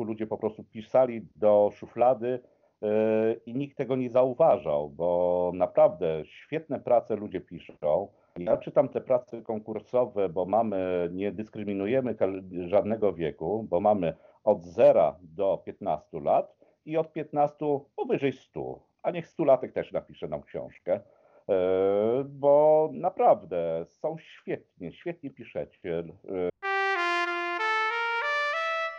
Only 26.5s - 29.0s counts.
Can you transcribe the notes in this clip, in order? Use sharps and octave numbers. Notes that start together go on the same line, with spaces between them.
G4
F4
F4
A4
A#4
D5
E5